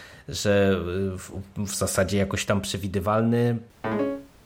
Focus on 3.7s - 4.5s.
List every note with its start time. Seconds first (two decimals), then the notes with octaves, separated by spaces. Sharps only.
3.84 A2
3.92 G#3
3.99 C#4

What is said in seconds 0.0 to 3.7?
że w, w, zasadzie jakoś tam przewidywalny.